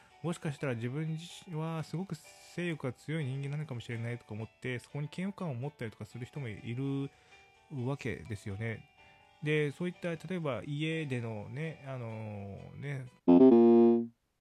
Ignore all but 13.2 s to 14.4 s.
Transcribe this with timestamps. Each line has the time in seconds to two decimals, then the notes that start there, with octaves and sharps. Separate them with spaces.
13.28 F2
13.39 C3
13.51 A#2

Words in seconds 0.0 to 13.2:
もしかしたら自分自身はすごく性欲が強い人間なのかもしれないとか思って、そこに嫌悪感を持ったりとかする人もいるわけですよね。で、そういった、例えば家でのね、あのね、